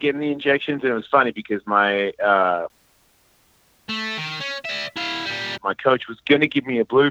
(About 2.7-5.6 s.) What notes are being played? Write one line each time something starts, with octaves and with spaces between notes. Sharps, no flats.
A3
D#3
C#4
D5 E5
E4 F5
A#2 G3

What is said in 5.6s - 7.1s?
my coach was going to give me a blue